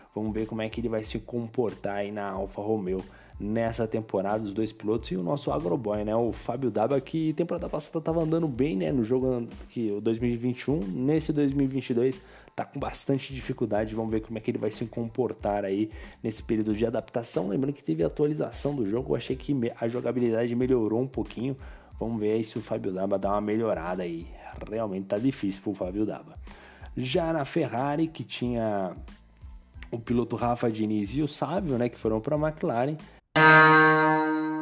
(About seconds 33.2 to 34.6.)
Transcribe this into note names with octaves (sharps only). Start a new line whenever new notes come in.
D#3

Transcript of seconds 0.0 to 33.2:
Vamos ver como é que ele vai se comportar aí na Alfa Romeo nessa temporada dos dois pilotos e o nosso agroboy, né? O Fábio Daba que temporada passada estava andando bem, né, no jogo que o 2021, nesse 2022 tá com bastante dificuldade. Vamos ver como é que ele vai se comportar aí nesse período de adaptação. Lembrando que teve atualização do jogo, eu achei que a jogabilidade melhorou um pouquinho. Vamos ver aí se o Fábio Daba dá uma melhorada aí. Realmente tá difícil pro Fábio Daba. Já na Ferrari, que tinha o piloto Rafa Diniz e o Sávio, né, que foram para a McLaren,